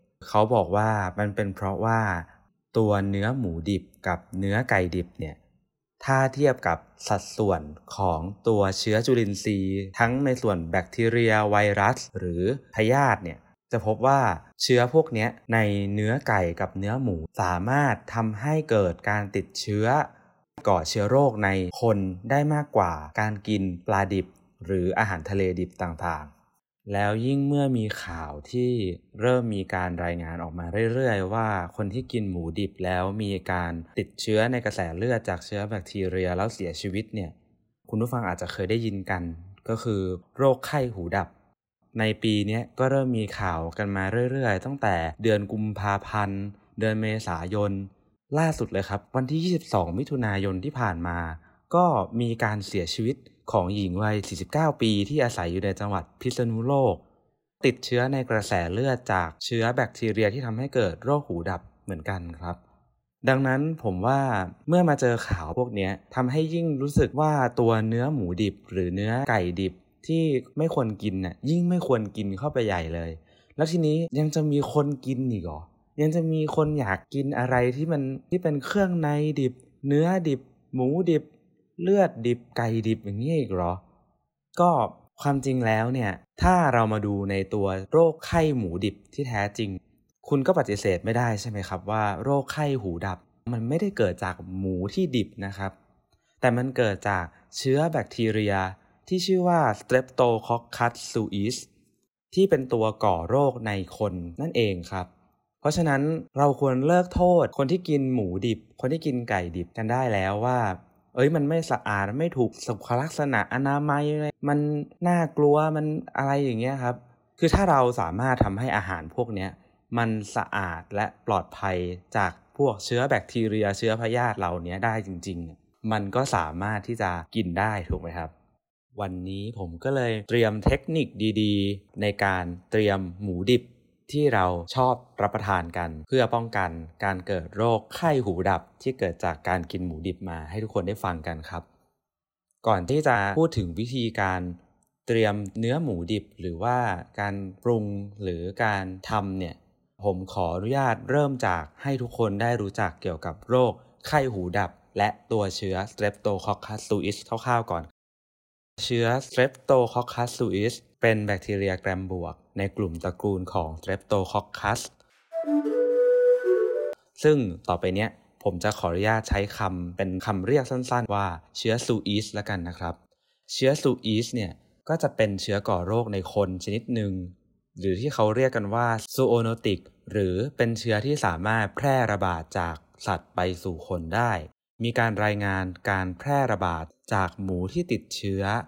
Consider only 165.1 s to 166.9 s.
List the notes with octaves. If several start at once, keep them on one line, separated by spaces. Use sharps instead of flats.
E5
D4
A4
B4
B4
F#4
A4
B4
D5